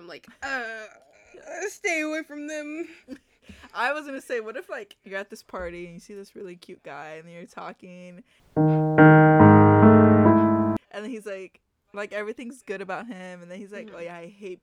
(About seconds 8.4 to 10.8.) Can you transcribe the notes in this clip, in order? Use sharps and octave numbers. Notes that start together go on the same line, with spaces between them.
D#3
D#3
G#2
A3
E4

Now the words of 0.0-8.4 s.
I'm like, uh, stay away from them. I was gonna say, what if like you're at this party and you see this really cute guy and you're talking